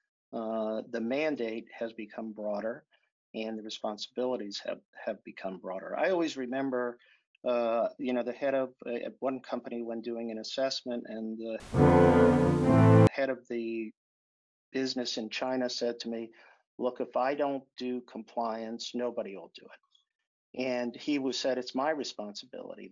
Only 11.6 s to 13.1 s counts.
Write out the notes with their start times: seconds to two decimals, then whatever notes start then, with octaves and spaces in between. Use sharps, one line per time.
11.75 F2 D3 F3 B3
12.63 A2 E3 A3 C4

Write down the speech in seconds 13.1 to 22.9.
head of the business in China said to me, "Look, if I don't do compliance, nobody will do it." And he was said, "It's my responsibility.